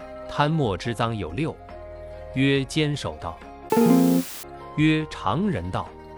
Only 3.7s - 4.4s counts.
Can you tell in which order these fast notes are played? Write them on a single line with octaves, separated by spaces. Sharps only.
A4 A#3 G#4 F3 C4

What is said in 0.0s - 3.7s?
贪墨之赃有六：曰坚守道，